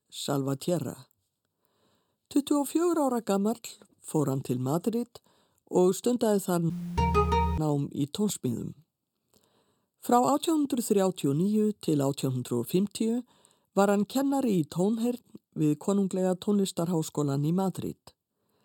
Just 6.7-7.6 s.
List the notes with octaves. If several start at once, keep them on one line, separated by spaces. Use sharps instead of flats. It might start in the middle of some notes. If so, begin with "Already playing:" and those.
Already playing: F3
D#2 C#3 F3 A#4
G#4
A#4